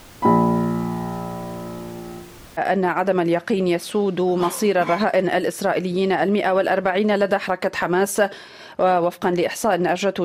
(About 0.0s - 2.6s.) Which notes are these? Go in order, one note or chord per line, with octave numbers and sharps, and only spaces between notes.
A#1 B5